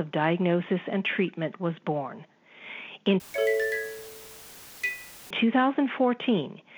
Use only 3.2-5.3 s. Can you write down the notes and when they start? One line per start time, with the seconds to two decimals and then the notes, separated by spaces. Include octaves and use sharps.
3.34 A4 C#5 E5 C#7
3.47 B6
3.60 A6
3.72 G#6 B6
4.83 B6 D#7